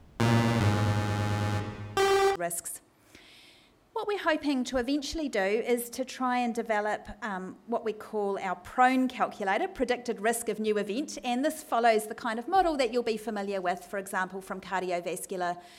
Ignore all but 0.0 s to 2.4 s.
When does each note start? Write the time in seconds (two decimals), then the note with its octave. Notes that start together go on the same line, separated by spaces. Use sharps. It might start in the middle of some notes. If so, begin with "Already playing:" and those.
0.20 A#2
0.60 G#2
1.97 G4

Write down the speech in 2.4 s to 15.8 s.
risks. What we're hoping to eventually do is to try and develop um, what we call our PRONE calculator, predicted risk of new event, and this follows the kind of model that you'll be familiar with, for example, from cardiovascular